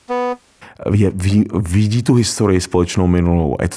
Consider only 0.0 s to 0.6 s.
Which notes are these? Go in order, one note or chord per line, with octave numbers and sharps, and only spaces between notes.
B3